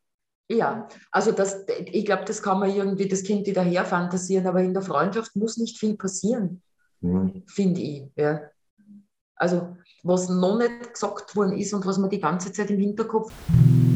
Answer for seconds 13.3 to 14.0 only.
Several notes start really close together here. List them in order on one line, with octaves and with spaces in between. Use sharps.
E3 B2 D3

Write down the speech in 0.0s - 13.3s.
Ja, also das, ich glaube, das kann man irgendwie, das Kind daher fantasieren, aber in der Freundschaft muss nicht viel passieren, mhm. finde ich. Ja. Also was noch nicht gesagt worden ist und was mir die ganze Zeit im Hinterkopf